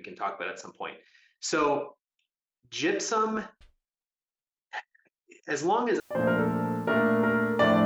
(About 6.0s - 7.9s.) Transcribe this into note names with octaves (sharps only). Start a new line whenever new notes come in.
D5
A#2 F3 A3 D4 C5
A#4
A4
A#2 A3 D4 A#4
A#4
A2 F3 A3 D4 D5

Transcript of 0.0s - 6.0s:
can talk about at some point. So, gypsum, as long as